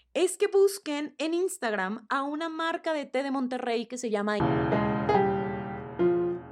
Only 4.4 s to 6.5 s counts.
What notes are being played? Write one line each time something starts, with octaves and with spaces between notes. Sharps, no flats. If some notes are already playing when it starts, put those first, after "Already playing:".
Already playing: E1 D#2 C#3 E3
G#3 G#4
G#4
G3 G4
F3 F4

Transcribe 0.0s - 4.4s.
es que busquen en Instagram a una marca de té de Monterrey que se llama